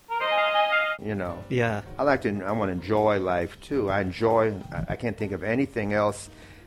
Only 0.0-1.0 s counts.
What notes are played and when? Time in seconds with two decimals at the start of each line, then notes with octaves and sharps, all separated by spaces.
0.10 A#4
0.20 C5 D#5
0.31 G#5
0.37 F5
0.55 G#5
0.72 F5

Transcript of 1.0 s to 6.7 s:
You know. Yeah. I like to. I want to enjoy life too. I enjoy. I, I can't think of anything else